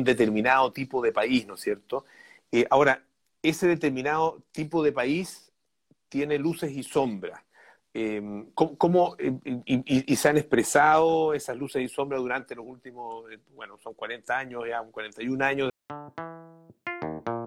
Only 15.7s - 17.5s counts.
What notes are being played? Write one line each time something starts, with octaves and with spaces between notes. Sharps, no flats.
D3
E3
F4
D#2
A#2